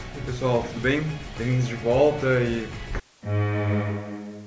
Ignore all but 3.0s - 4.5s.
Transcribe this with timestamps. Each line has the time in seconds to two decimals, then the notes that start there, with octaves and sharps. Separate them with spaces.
3.25 G#2